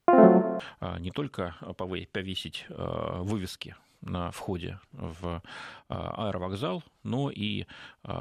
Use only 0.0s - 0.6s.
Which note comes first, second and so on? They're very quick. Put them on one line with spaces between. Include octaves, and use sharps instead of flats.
F4 C4 A3 F#3